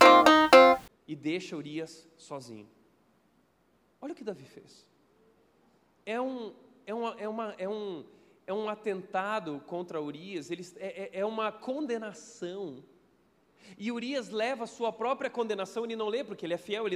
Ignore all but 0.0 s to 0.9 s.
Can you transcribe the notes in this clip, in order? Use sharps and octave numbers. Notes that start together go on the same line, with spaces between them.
D#3 A#3 C4 F4
D#4
C4 F4